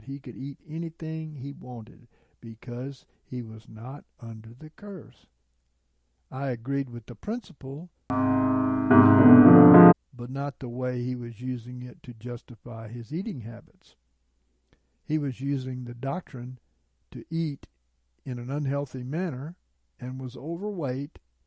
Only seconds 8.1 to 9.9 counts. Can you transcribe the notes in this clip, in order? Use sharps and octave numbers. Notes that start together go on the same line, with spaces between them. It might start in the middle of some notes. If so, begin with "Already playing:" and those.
Already playing: G#2 C3
G#2 C3
B2 D3
D3 F3
F3 G#3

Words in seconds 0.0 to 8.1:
he could eat anything he wanted because he was not under the curse. I agreed with the principle,